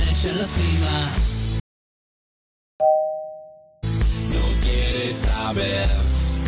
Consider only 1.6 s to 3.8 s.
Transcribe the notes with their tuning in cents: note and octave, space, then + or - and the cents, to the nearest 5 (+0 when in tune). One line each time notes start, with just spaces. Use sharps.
D#5 +0 G5 -25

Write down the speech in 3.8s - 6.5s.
No quiere saber